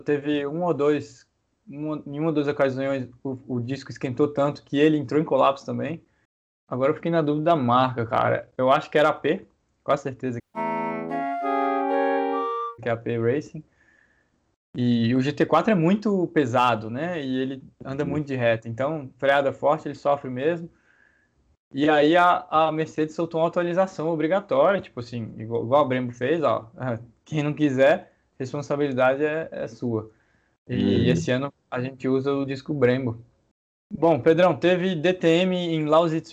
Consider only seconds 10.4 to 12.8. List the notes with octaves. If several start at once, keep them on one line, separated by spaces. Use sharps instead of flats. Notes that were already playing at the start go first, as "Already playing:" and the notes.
E2 A3 A#5
C#4 F5
C#4 G4 G#4
A#4 C#5
D6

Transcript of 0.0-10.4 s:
teve um ou dois em uma das ocasiões o, o, disco esquentou tanto que ele entrou em colapso também. Agora eu fiquei na dúvida da marca, cara. Eu acho que era AP, com certeza